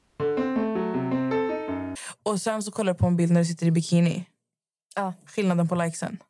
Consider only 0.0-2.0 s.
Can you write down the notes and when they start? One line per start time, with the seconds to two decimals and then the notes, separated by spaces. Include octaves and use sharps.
0.20 D3
0.37 C4
0.56 A3
0.75 F#3
0.94 C3
1.11 C4
1.31 A4
1.49 D#4
1.68 F#2